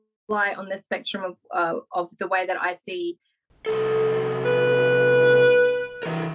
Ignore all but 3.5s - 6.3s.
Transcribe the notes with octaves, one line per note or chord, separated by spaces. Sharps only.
C2 A4
B4
E3 A#4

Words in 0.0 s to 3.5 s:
lie on the spectrum of uh, of the way that I see